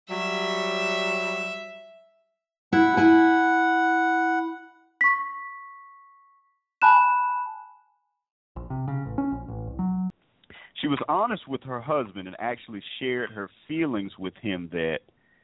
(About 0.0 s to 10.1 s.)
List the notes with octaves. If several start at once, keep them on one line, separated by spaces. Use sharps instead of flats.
F#3 G3 E5
E4 F#5
E4 G#5
C#6 B6
G#5 A5 B5 F#6 E7
A#1
C3
C#3
A1
C#4
A#1
A1
C2
F#3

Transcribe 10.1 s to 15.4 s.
She was honest with her husband and actually shared her feelings with him that